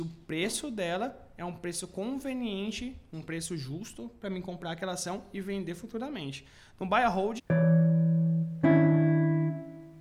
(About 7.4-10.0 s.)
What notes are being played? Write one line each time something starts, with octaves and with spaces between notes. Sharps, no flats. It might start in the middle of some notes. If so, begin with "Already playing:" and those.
E3 C#5 D5
D#3 C#4 D4 E4